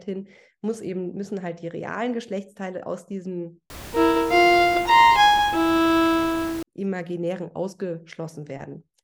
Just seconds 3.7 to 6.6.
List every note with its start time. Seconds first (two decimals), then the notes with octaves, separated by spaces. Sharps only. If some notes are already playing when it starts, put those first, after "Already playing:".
3.94 E4 A#4
4.31 F4 F5
4.87 A#5 C6
5.17 G#5
5.54 E4